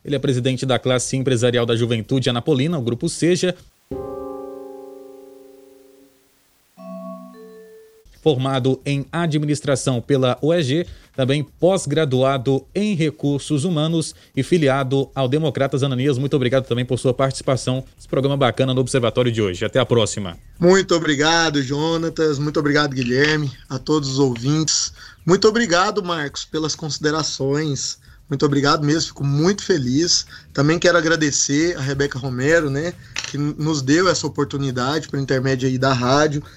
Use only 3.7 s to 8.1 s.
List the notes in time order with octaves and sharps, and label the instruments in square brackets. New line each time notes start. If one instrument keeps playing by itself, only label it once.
[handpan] C#4 G4 G#4 C5
[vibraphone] F#3 B3 E5 C#6
A4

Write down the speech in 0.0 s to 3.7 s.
Ele é presidente da classe empresarial da Juventude Anapolina, o grupo Seja,